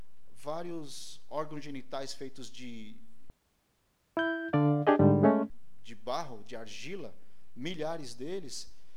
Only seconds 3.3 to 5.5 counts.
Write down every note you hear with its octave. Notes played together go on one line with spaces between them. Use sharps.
E4 G6
D3 D5 F5
D4 G4 G#4 D#5
G#2 D3 G3
G#3 A3 C#4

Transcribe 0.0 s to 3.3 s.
vários órgãos genitais feitos de,